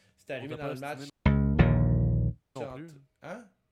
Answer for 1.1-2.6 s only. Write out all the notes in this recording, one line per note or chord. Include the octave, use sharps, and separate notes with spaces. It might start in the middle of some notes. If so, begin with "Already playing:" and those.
C#2
A#1 D#2 A#2 D3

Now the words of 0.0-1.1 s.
C'est arrivé dans le match.